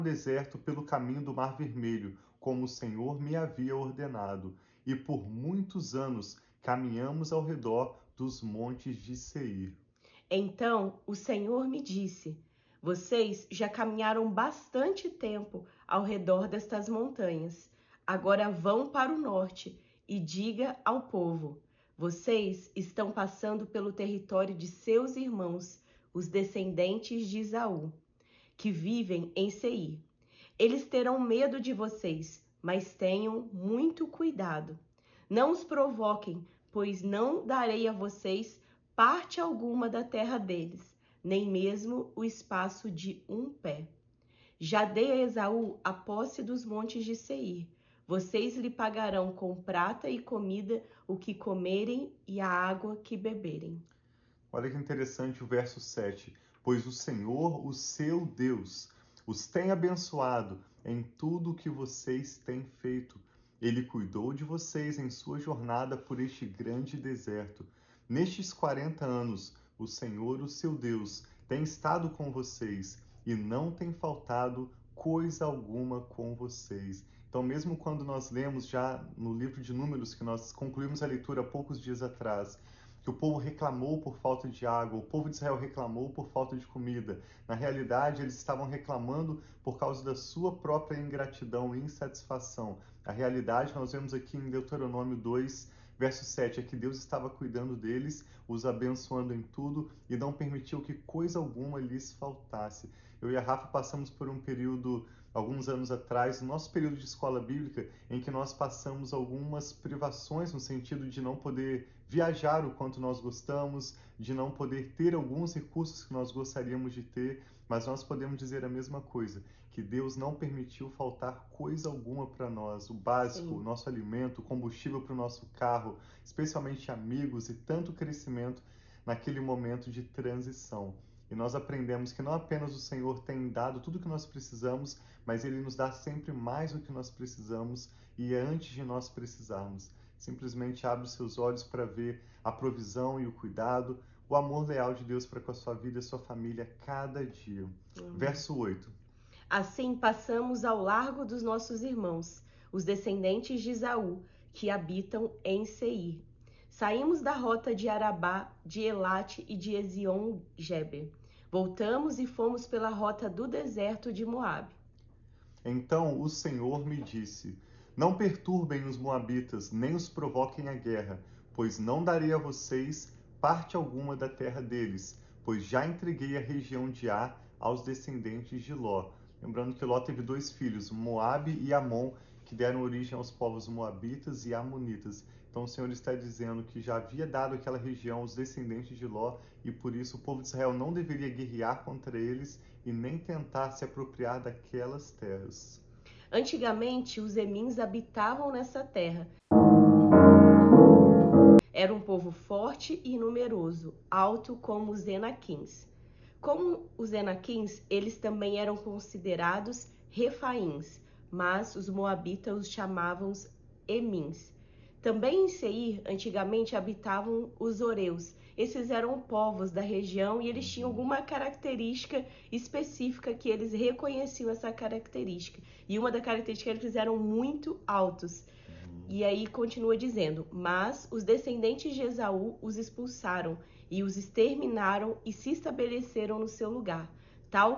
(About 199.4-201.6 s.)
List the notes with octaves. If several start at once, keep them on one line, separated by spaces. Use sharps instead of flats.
A1 G#2 D#3
F#1 F#2 D#3 G#3 C#4
G#1 F#2 C#3 E3 A3
E1 E2 C#3 G#3 C#4